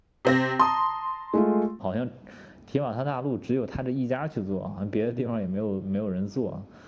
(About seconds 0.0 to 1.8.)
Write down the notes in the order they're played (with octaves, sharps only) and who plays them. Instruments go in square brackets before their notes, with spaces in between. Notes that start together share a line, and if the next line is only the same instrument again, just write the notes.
[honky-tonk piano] C3 C4 A#6
[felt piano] A5 A#5 D#6 [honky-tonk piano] C6
[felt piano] G#3 A3 F4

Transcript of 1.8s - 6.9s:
好像提瓦特大陆只有他这一家去做，别的地方也没有没有人做，